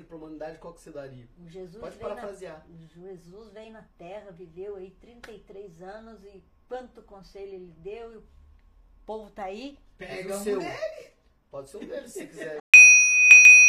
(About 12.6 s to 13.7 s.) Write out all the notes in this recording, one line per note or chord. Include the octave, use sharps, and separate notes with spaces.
D#7
D#7
D#7